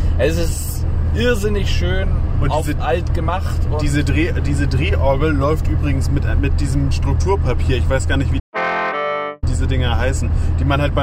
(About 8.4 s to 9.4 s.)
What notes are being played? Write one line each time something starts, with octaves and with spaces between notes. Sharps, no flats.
F3 A3 C4 D#4 G4
G2 D3 A3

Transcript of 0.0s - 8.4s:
Es ist irrsinnig schön, Und auf diese- alt gemacht. Und Diese, Dreh, diese Drehorgel läuft übrigens mit, mit diesem Strukturpapier, ich weiß gar nicht, wie